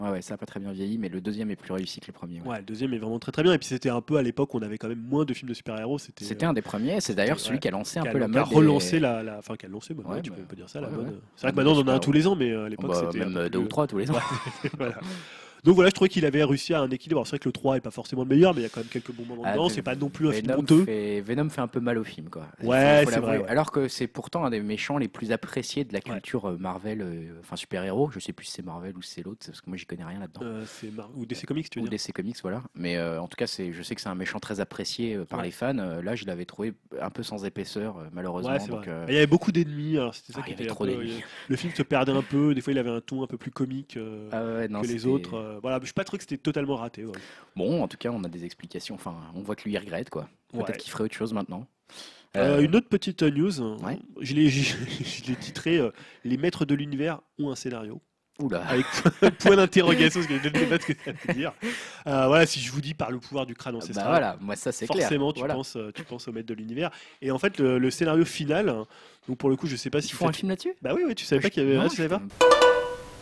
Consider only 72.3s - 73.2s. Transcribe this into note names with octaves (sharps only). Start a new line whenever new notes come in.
B4
D5
B4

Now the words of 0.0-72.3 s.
Ah ouais, ça a pas très bien vieilli, mais le deuxième est plus réussi que le premier. Ouais, le deuxième est vraiment très très bien. Et puis c'était un peu à l'époque où on avait quand même moins de films de super-héros. C'était. C'était un des premiers. C'est d'ailleurs celui qui a lancé un peu la mode. Qui a relancé la, enfin qui a lancé, bah, tu peux dire ça la mode. C'est vrai que maintenant on en a un tous les ans, mais à l'époque bah, c'était même deux ou trois tous les ans. voilà. Donc voilà, je trouvais qu'il avait réussi à un équilibre. C'est vrai que le 3 est pas forcément le meilleur, mais il y a quand même quelques bons moments ah, dedans. C'est pas non plus un film honteux. Venom fait un peu mal au film, quoi. Ouais, c'est vrai. Alors que c'est pourtant un des méchants les plus appréciés de la culture euh, Marvel, euh, enfin super-héros. Je sais plus si c'est Marvel ou si c'est l'autre, parce que moi j'y connais rien là-dedans. Euh, c'est Ou DC Comics, tu veux ou DC Comics, voilà. Mais en tout cas, c'est, je sais que c'est un méchant très apprécié par les fans. là, je l'avais trouvé un peu sans épaisseur, malheureusement. il y avait beaucoup d'ennemis. C'était ça ah, qui était trop peu, Le film se perdait un peu. Des fois, il avait un ton un peu plus comique ah que les autres. Voilà, je suis pas trop que totalement raté. Bon, en tout cas, on a des explications. Enfin, on voit que lui il regrette, quoi. Peut-être qu'il ferait autre chose maintenant. Euh, une autre petite news. Je l'ai titré euh, Les maîtres de l'univers ont un scénario. Oula. avec point d'interrogation, parce que je ne sais pas ce que ça veut dire. Euh, voilà, si je vous dis par le pouvoir du crâne ancestral, Bah voilà, moi ça c'est clair. forcément tu Voilà. penses, euh, tu penses au maître de l'univers. Et en fait, le, le scénario final, donc pour le coup, je sais pas Ils si font un film là-dessus? Bah oui, oui, tu savais pas qu'il y avait, Non, ah, tu savais pas même